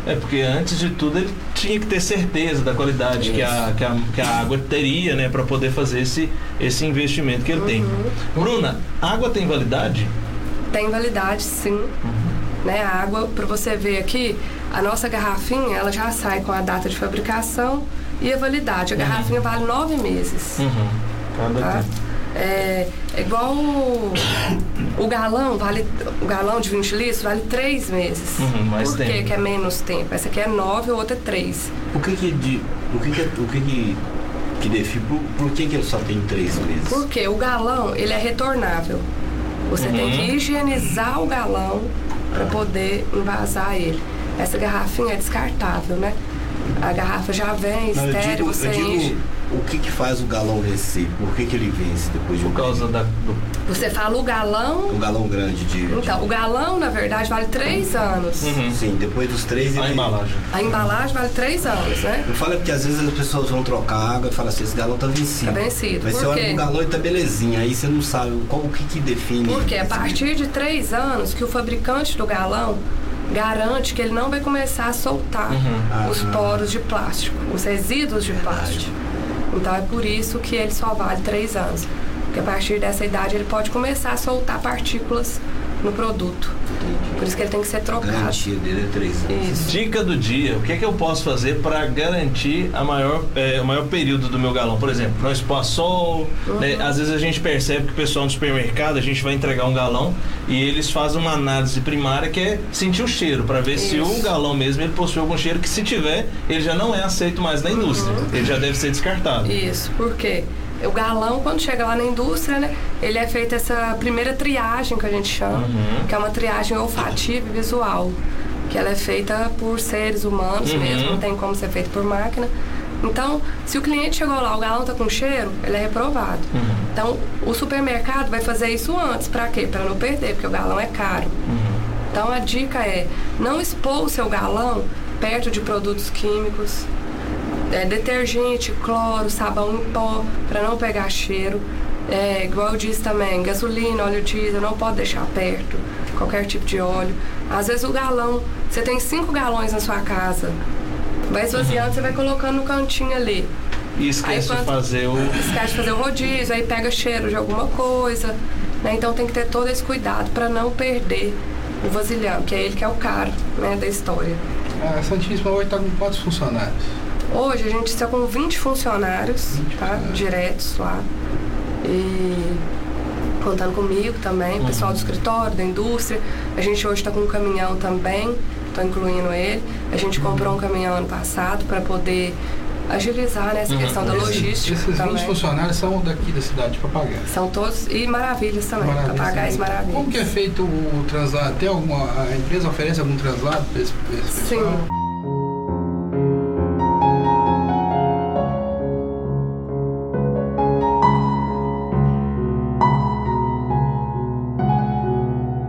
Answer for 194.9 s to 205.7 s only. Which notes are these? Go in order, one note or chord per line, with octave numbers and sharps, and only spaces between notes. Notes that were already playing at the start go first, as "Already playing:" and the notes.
Already playing: F2 A#5
C#3
F2
C#3
F2
A#5
C#3 G#5
A#5
F2 G#5
F#5
C#3 F5
C#2 C#5
C#3
C#2
C#3
C#2 B4
C#5
C#3 G#5
A#5
C#2 B5
C#3
C#2
B2
C#2 B5
B2 A#5
C#2 G#5
B2
C#2 F#5
G#5
F#5
B2